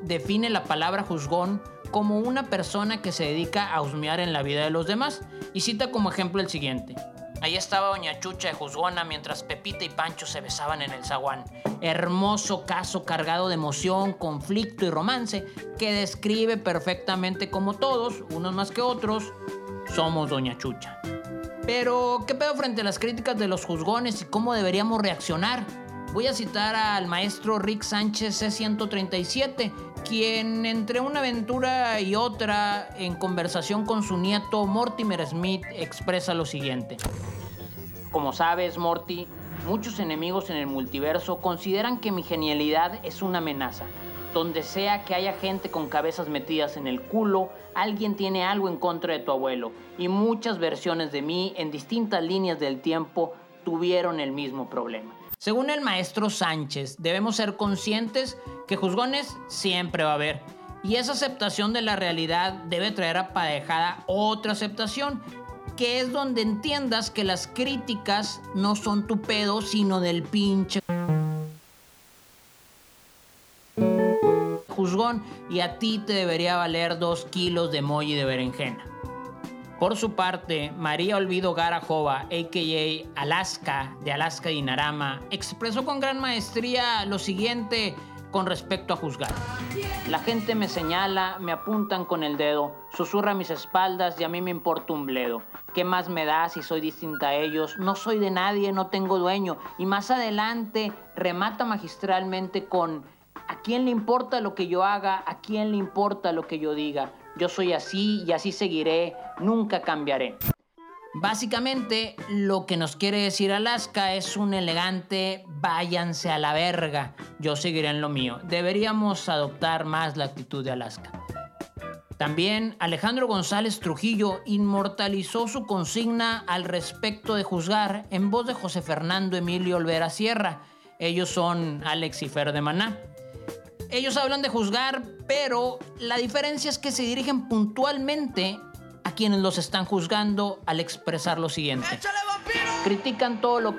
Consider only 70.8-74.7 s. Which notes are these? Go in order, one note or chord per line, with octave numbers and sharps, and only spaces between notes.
F3
D#3
F#3 A3
A4
E3 G#4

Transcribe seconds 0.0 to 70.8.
define la palabra juzgón como una persona que se dedica a husmear en la vida de los demás y cita como ejemplo el siguiente. Ahí estaba Doña Chucha de Juzgona mientras Pepita y Pancho se besaban en el zaguán. Hermoso caso cargado de emoción, conflicto y romance que describe perfectamente como todos, unos más que otros, somos Doña Chucha. Pero, ¿qué pedo frente a las críticas de los juzgones y cómo deberíamos reaccionar? Voy a citar al maestro Rick Sánchez C137, quien entre una aventura y otra, en conversación con su nieto Mortimer Smith, expresa lo siguiente. Como sabes, Morty, muchos enemigos en el multiverso consideran que mi genialidad es una amenaza. Donde sea que haya gente con cabezas metidas en el culo, alguien tiene algo en contra de tu abuelo. Y muchas versiones de mí en distintas líneas del tiempo tuvieron el mismo problema. Según el maestro Sánchez, debemos ser conscientes que juzgones siempre va a haber. Y esa aceptación de la realidad debe traer aparejada otra aceptación que es donde entiendas que las críticas no son tu pedo, sino del pinche